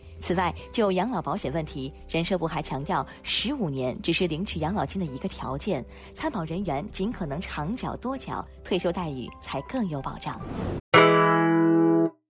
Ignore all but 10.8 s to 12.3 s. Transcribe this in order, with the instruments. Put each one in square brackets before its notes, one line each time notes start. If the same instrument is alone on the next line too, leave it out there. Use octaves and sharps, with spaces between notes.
[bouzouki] E3 G#3 E4